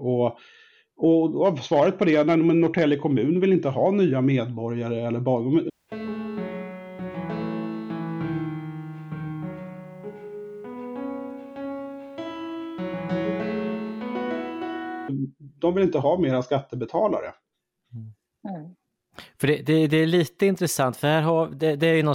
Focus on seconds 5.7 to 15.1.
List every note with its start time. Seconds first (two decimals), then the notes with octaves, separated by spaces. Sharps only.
5.92 A3
6.08 G#3
6.37 F#3
6.99 F#3
7.14 E3
7.30 A3
7.90 E3
8.21 D#3
9.12 D#3
9.42 F#3
10.04 G#3
10.64 B3
10.96 C#4
11.56 C#4
12.18 E4
12.78 F#3
12.93 E3
13.09 F#3
13.25 G#3
13.40 A3
14.01 B3
14.15 F#4
14.31 E4
14.61 F#4